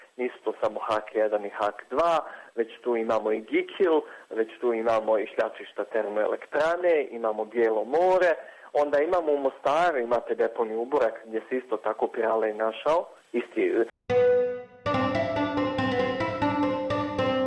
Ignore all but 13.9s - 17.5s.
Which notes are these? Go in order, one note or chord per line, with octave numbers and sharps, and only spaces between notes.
B3
D4
C4
E4
D4
C4
C4
B3
C4
E4
D4
C4
D4
C4